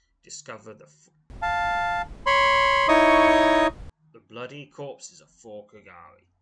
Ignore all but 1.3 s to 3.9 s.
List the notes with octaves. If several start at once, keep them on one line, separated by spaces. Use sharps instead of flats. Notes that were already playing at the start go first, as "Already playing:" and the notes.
F5 A5
C#5 B5 C6
D#4 E4 C#5 D#5 C#6 D#6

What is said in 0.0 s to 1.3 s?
discover the, f-